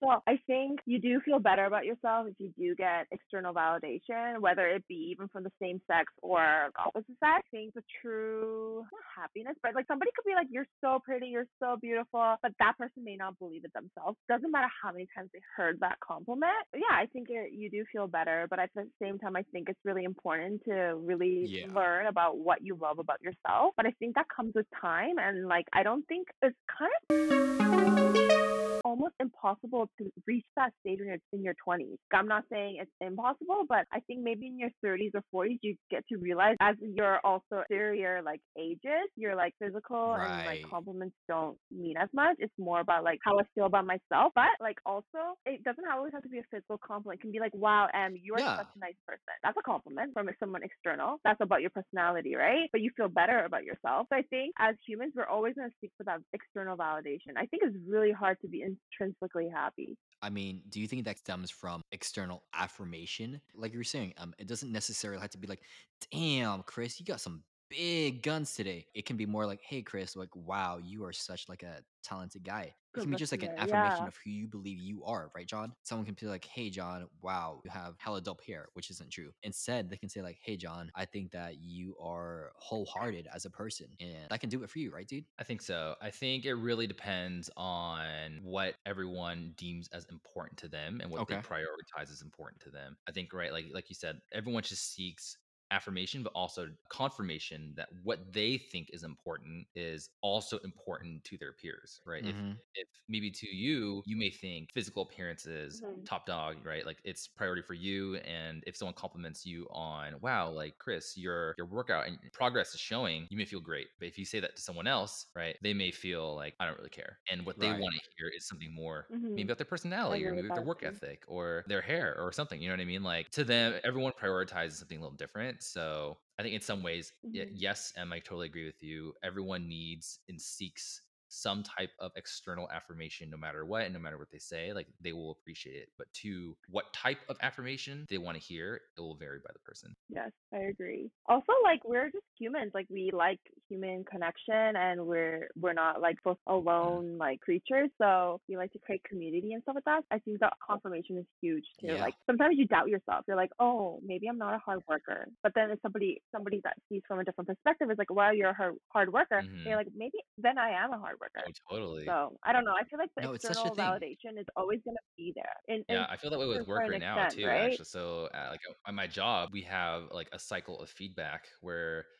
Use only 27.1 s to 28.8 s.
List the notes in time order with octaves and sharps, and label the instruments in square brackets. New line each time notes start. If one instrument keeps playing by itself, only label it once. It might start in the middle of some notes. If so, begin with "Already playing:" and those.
Already playing: [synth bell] D#4 [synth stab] D5
[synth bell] C4 [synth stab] C#5
[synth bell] G#3 [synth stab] G#4
[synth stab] F#4
G4
[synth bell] G#3
[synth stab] C#5
[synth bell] A4 [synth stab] C#5
[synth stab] D#5